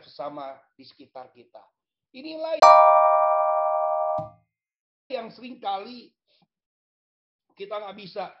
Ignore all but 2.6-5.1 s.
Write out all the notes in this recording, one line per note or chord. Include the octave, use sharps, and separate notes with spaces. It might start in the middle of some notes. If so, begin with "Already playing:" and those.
D#5 F5 G5 A#5 B5 D6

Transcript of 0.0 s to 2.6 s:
sesama di sekitar kita. Inilah